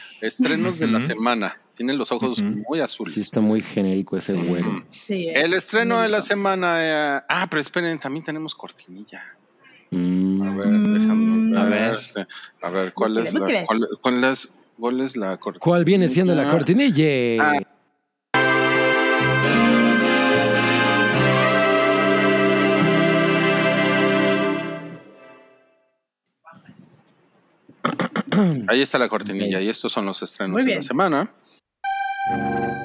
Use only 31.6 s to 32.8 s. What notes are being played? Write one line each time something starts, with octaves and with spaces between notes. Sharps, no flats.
G5
C#2 F#2 A#2